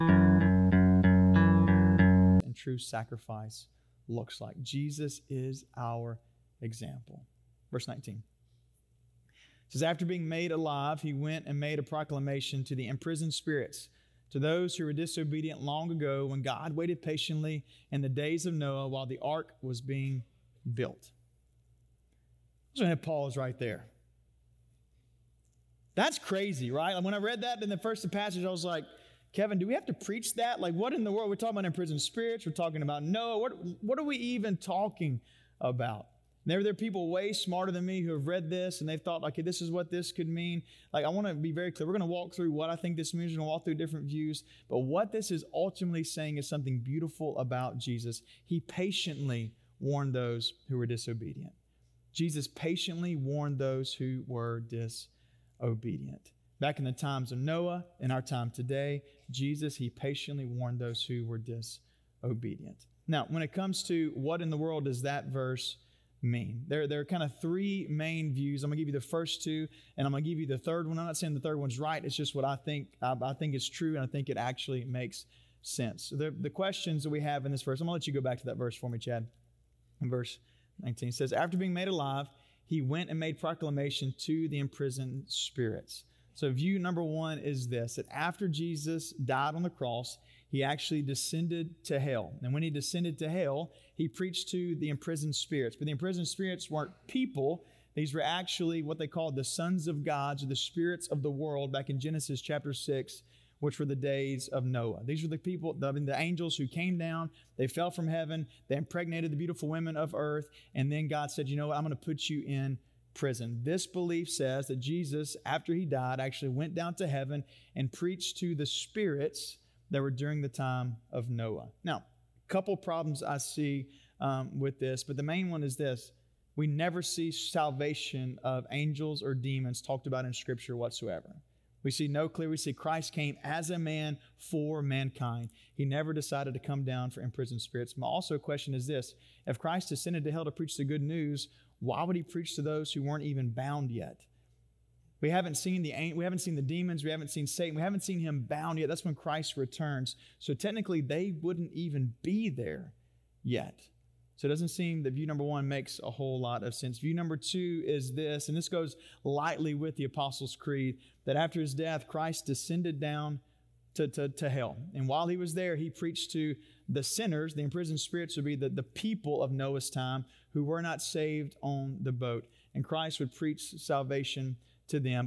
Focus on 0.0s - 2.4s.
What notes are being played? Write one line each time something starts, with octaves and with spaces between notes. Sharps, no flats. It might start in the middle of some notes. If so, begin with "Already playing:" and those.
Already playing: E3
F#2
F#2
F#2
F#2
E3
F#2
F#2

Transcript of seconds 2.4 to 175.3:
and true sacrifice looks like. Jesus is our example. Verse 19 it says, After being made alive, he went and made a proclamation to the imprisoned spirits, to those who were disobedient long ago when God waited patiently in the days of Noah while the ark was being built. I'm going to pause right there. That's crazy, right? When I read that in the first passage, I was like, Kevin, do we have to preach that? Like, what in the world? We're talking about imprisoned spirits. We're talking about Noah. What, what are we even talking about? There, there are people way smarter than me who have read this and they've thought, okay, this is what this could mean. Like, I want to be very clear. We're going to walk through what I think this means. We're going to walk through different views. But what this is ultimately saying is something beautiful about Jesus. He patiently warned those who were disobedient. Jesus patiently warned those who were disobedient. Back in the times of Noah, in our time today, Jesus, he patiently warned those who were disobedient. Now, when it comes to what in the world does that verse mean? There, there are kind of three main views. I'm going to give you the first two, and I'm going to give you the third one. I'm not saying the third one's right. It's just what I think. I, I think it's true, and I think it actually makes sense. So the, the questions that we have in this verse, I'm going to let you go back to that verse for me, Chad. In verse 19, it says, After being made alive, he went and made proclamation to the imprisoned spirits. So, view number one is this that after Jesus died on the cross, he actually descended to hell. And when he descended to hell, he preached to the imprisoned spirits. But the imprisoned spirits weren't people, these were actually what they called the sons of gods or the spirits of the world back in Genesis chapter 6, which were the days of Noah. These were the people, the, the angels who came down, they fell from heaven, they impregnated the beautiful women of earth, and then God said, You know what? I'm going to put you in prison. This belief says that Jesus, after he died, actually went down to heaven and preached to the spirits that were during the time of Noah. Now, a couple problems I see um, with this, but the main one is this. We never see salvation of angels or demons talked about in Scripture whatsoever. We see no clear. We see Christ came as a man for mankind. He never decided to come down for imprisoned spirits. My also question is this if Christ ascended to hell to preach the good news, why would he preach to those who weren't even bound yet? We haven't seen the we haven't seen the demons, we haven't seen Satan, we haven't seen him bound yet. That's when Christ returns. So technically they wouldn't even be there yet. So it doesn't seem that view number one makes a whole lot of sense. View number two is this, and this goes lightly with the Apostles' Creed, that after his death, Christ descended down to, to, to hell. And while he was there, he preached to the sinners, the imprisoned spirits would be the, the people of Noah's time who were not saved on the boat. And Christ would preach salvation to them.